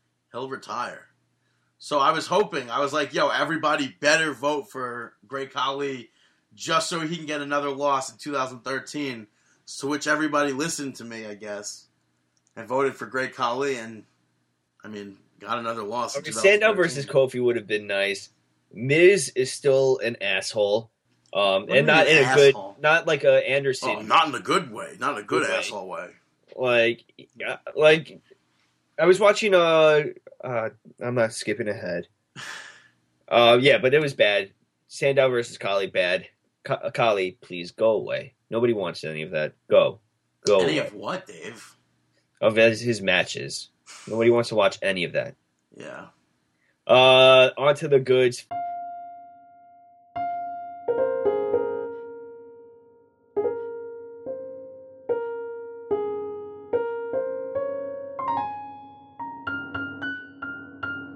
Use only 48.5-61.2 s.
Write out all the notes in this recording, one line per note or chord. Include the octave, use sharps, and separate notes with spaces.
F5
F5
A#4
C5
G#4
A#4
G#4
A#4
C5
A#4
G#4
A#4
C5
C#5
C6
A#5
G#5
A#5
F6
F6
F#6
F6
F6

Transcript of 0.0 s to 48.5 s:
he'll retire. So I was hoping, I was like, yo, everybody better vote for Great Khali just so he can get another loss in 2013. To which everybody listened to me, I guess, and voted for Great Khali, and I mean, got another loss. Okay, Sandow versus Kofi would have been nice. Miz is still an asshole, um, and not in a good, not like a Anderson. Oh, not in a good way, not in a good Good asshole way. like yeah, like I was watching uh uh I'm not skipping ahead. Uh yeah, but it was bad. Sandow versus Khali bad. Ka- Khali, please go away. Nobody wants any of that. Go. Go Any away. of what, Dave? Of his matches. Nobody wants to watch any of that. Yeah. Uh, on to the goods.